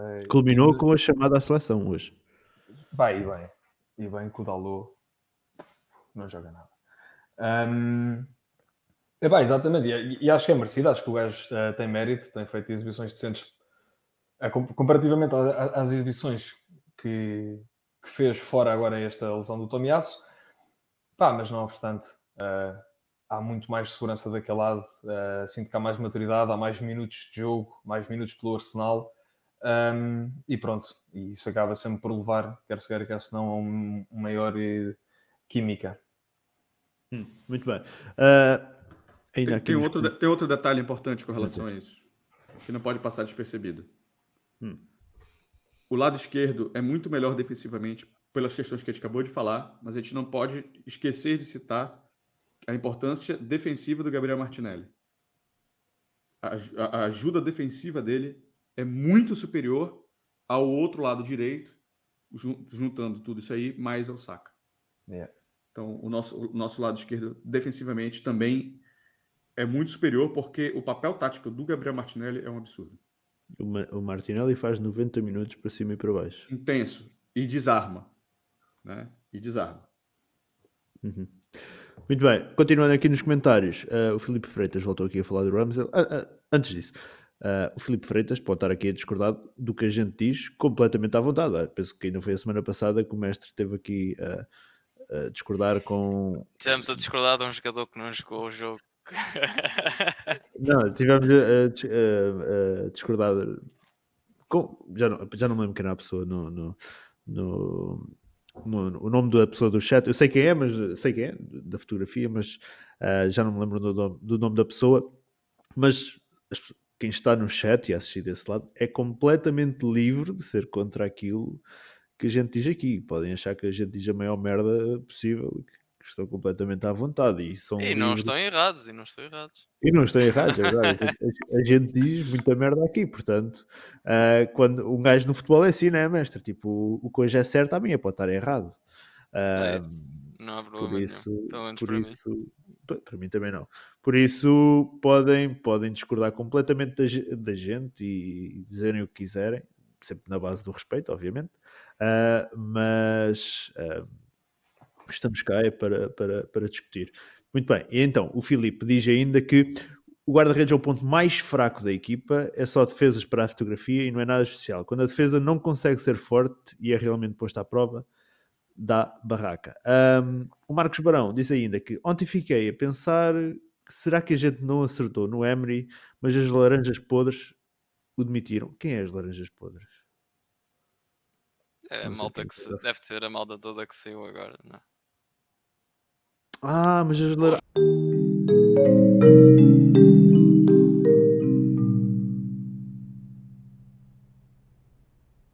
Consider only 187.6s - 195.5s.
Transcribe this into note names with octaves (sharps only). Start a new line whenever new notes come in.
D#3 A#3 D#4 G4
C#3 G3 C4 D#4
A#2 F3 A#3 D#4 G#4
C#5
A#2 G3 C4 D#4 C5
C3 F3 C4 D#4 A#4
D#3 G#3 C#4
D#3 G3 C#4 G4
F3 C4 D#4
F3 C4 D#4 G4
A#2 G#3 D#4 A#4
C3 G3 C4 D#4
A#2 G3 C4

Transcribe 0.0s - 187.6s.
Culminou e- com a chamada à seleção hoje. Vai, e bem. E bem que o Dalot não joga nada. Um, é bem, exatamente. E, e acho que é merecido. Acho que o gajo eh, tem mérito, tem feito exibições decentes com- comparativamente às exibições que, que fez fora agora esta lesão do Tomiasso. Pá, mas não obstante, eh, há muito mais segurança daquele lado. eh, sinto que há mais maturidade, há mais minutos de jogo, mais minutos pelo Arsenal. Um, e pronto, e isso acaba sempre por levar, quer se queira, quer se não, a um, um maior eh, química. Muito bem. Ainda Tem, tem outro, tem outro detalhe importante com relação a isso, que não pode passar despercebido. O lado esquerdo é muito melhor defensivamente, pelas questões que a gente acabou de falar, mas a gente não pode esquecer de citar a importância defensiva do Gabriel Martinelli. A, a- ajuda defensiva dele é muito superior ao outro lado direito, jun- juntando tudo isso aí, mais ao Saka. Yeah. Então, o nosso, o nosso lado esquerdo, defensivamente, também é muito superior, porque o papel tático do Gabriel Martinelli é um absurdo. O, Martinelli faz 90 minutos para cima e para baixo. Intenso. E desarma. Né? E desarma. Uhum. Muito bem, continuando aqui nos comentários, uh, o Filipe Freitas voltou aqui a falar do Ramsey. Uh, uh, antes disso, o Filipe Freitas pode estar aqui a discordar do que a gente diz completamente à vontade. penso que ainda foi a semana passada que o mestre esteve aqui a discordar com. Tivemos a discordar de um jogador que não jogou o jogo. não, tivemos a, a, a discordar. Com, já, não, já não me lembro quem era a pessoa no, no, no o nome da pessoa do chat, eu sei quem é, mas sei quem é, da fotografia, mas uh, já não me lembro do, do, nome da pessoa. Mas quem está no chat e assistir desse lado é completamente livre de ser contra aquilo que a gente diz aqui. Podem achar que a gente diz a maior merda possível, que estão completamente à vontade. E, são e não estão errados, e não estão errados. E não estão errados, é verdade. a, a, gente diz muita merda aqui, portanto, uh, quando um gajo no futebol é assim, não é, mestre? Tipo, o que hoje é certo, amanhã pode estar errado. Uh, não há problema por isso, nenhum, por para isso, mim. Para mim também não. Por isso podem, podem discordar completamente da, da gente e, e dizerem o que quiserem, sempre na base do respeito, obviamente, uh, mas uh, estamos cá é para, para, para discutir. Muito bem, e então o Filipe diz ainda que o guarda-redes é o ponto mais fraco da equipa, é só defesas para a fotografia e não é nada especial. Quando a defesa não consegue ser forte e é realmente posta à prova, dá barraca. Um, o Marcos Barão diz ainda que ontem fiquei a pensar será que a gente não acertou no Emery, mas as laranjas podres o demitiram. Quem é as laranjas podres? É a malta que se, deve ser a malta toda que saiu agora, não é? Ah, mas as laranjas.